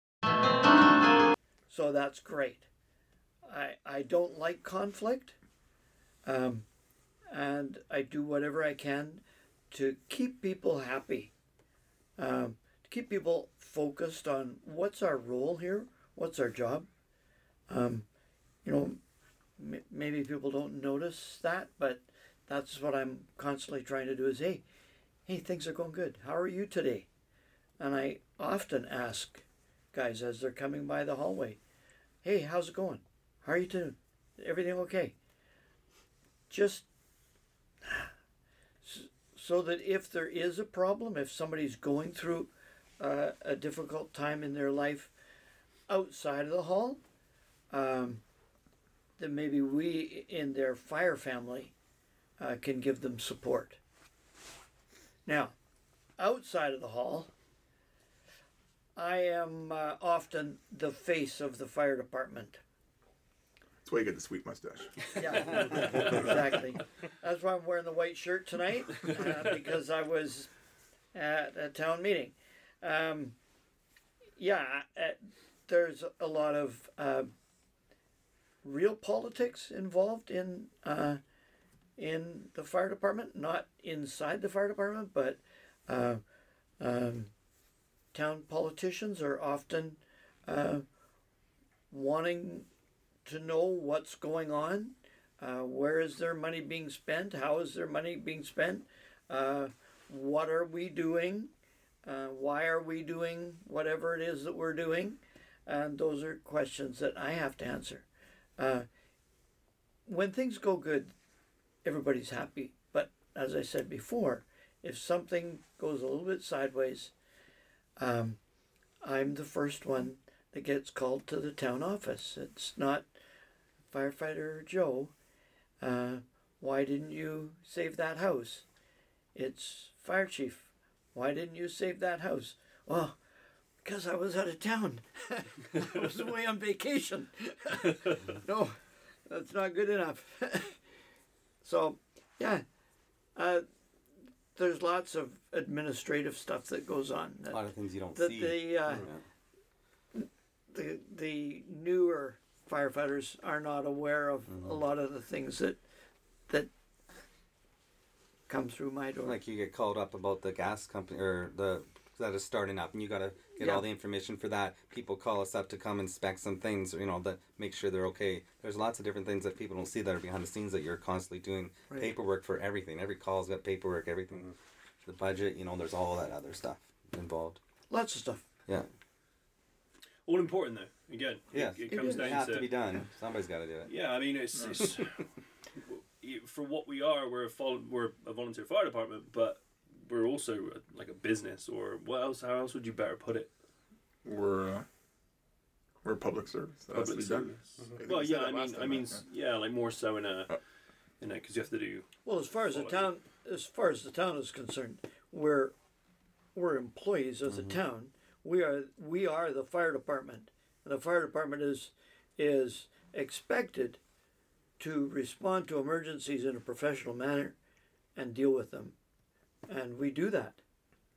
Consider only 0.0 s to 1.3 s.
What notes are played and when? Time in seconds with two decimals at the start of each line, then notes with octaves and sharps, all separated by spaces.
0.23 B2 A3
0.43 C4
0.63 G3 A3 D4 D#4 F#4
0.78 A3 F#4
1.01 A#3 G#4 A4
1.19 G#4